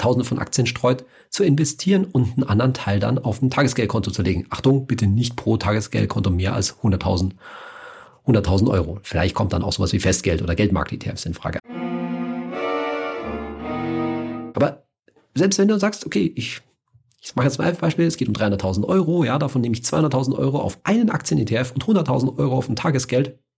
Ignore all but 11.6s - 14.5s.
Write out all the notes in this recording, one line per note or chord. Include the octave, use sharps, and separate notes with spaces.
F3 A#3 B3
C#4 D4 F#4 A#4 D5 E5
D2 A2 A#3 F4
A2 D#3 B3 D#4 E4